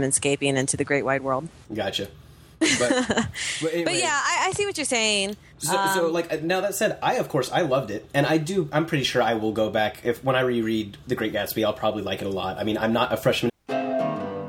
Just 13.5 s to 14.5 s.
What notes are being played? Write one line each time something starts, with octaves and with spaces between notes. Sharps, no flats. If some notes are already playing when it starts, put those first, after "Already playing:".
C4 G#4 C5 D5 E5 F5
D#3 G3 A#3
G2 B3